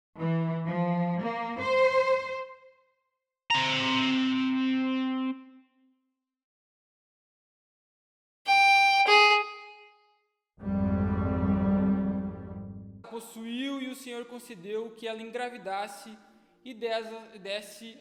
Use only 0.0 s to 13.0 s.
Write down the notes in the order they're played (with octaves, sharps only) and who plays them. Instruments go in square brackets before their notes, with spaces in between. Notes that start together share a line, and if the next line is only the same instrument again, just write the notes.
[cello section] E3
F3
A#3
C5
[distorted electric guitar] C4 A#5
[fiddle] G5
G#4
[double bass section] G#1 F2 G3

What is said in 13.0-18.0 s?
possuiu e o Senhor concedeu que ela engravidasse e desse